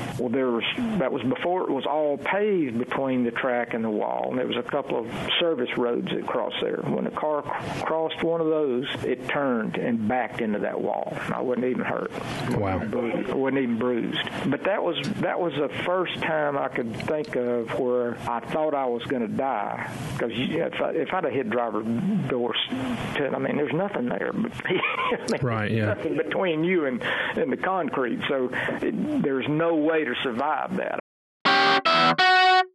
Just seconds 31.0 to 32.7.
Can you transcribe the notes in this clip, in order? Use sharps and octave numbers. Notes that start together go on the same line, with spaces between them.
C#4 G4
E2 E5
F#4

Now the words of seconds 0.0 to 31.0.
Well, there was that was before it was all paved between the track and the wall, and there was a couple of service roads that crossed there. When the car crossed one of those, it turned and backed into that wall. I wasn't even hurt. Wow. I wasn't even bruised. But that was that was the first time I could think of where I thought I was going to die because if, I, if I'd have hit driver doors, I mean, there's nothing there. But, I mean, right. Yeah. Nothing between you and and the concrete, so it, there's no way to survive that.